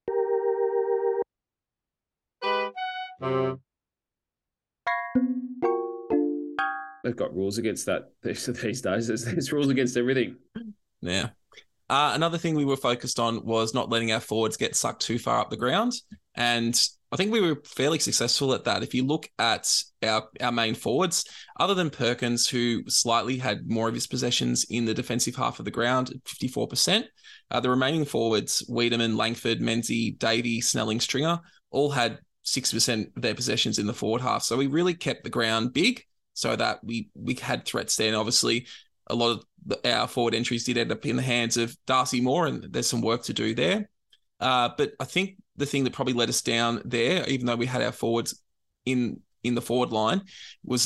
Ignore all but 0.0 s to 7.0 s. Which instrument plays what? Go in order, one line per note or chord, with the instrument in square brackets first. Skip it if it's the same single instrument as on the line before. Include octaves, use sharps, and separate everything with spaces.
[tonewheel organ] G4 A#4
[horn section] G#3 G4 B4
F#5
F#2 C3
[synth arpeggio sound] F5 B5 C#6 G#6 A#6 C7
B3 C4
F4 F#4 A#4 G5 C#6
D4 F4 A4
G5 C#6 D#6 F6 G6 G#6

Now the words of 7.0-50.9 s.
they've got rules against that these, these days. There's, there's rules against everything. Yeah. Uh, another thing we were focused on was not letting our forwards get sucked too far up the ground. And I think we were fairly successful at that. If you look at our, our main forwards, other than Perkins, who slightly had more of his possessions in the defensive half of the ground, 54%, uh, the remaining forwards, Weideman, Langford, Menzie, Davey, Snelling, Stringer, all had 6% of their possessions in the forward half. So we really kept the ground big so that we we had threats there. And obviously, a lot of the, our forward entries did end up in the hands of Darcy Moore, and there's some work to do there. Uh, but I think the thing that probably let us down there, even though we had our forwards in in the forward line was